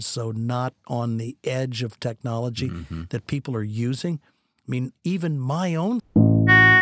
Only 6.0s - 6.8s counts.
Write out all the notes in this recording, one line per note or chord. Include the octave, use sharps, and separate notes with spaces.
A1
F#4